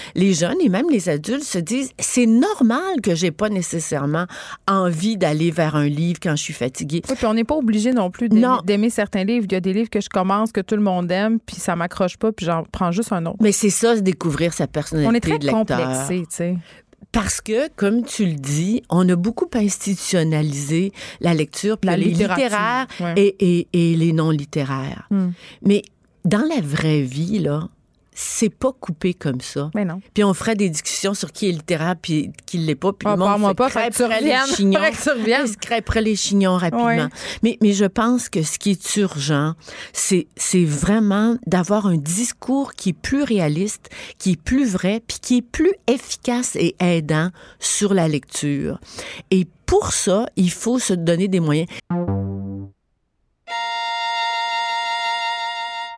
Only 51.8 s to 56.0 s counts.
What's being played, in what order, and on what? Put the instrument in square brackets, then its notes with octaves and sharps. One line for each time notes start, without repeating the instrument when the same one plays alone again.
[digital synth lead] F3
G2
[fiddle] F5 A#5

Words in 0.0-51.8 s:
les jeunes et même les adultes se disent, c'est normal que j'ai pas nécessairement envie d'aller vers un livre quand je suis fatiguée. Oui, puis on n'est pas obligé non plus d'aimer, certains livres. Il y a des livres que je commence, que tout le monde aime, puis ça m'accroche pas, puis j'en prends juste un autre. Mais c'est ça, se découvrir sa personnalité On est très de lecteur. complexé, tu sais. Parce que, comme tu le dis, on a beaucoup institutionnalisé la lecture, puis La les littéraires ouais. et, et- et les non littéraires. Hmm. Mais dans la vraie vie, là, c'est pas coupé comme ça. Mais non. Puis on ferait des discussions sur qui est littéraire puis qui l'est pas. Puis Ah, le monde pas, fait crêperait les chignons. Se crêperait les chignons rapidement. Ouais. Mais, mais je pense que ce qui est urgent, c'est, c'est vraiment d'avoir un discours qui est plus réaliste, qui est plus vrai, puis qui est plus efficace et aidant sur la lecture. Et pour ça, il faut se donner des moyens.